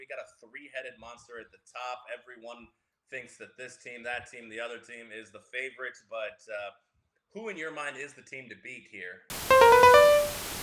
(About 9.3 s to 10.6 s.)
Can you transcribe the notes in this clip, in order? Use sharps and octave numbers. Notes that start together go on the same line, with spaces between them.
C5
A#4
B4
B4
D5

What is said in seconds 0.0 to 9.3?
We got a three-headed monster at the top. Everyone thinks that this team, that team, the other team is the favorites. But uh, who, in your mind, is the team to beat here?